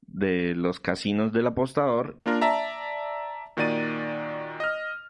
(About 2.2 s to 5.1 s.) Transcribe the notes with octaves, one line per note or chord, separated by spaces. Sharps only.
A#3 D4 F4 A#4
D5 E5 A5 A#5
A#2 D#3 F#4 D5 A6 D#7
D#5 F6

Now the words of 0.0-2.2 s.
de los casinos del apostador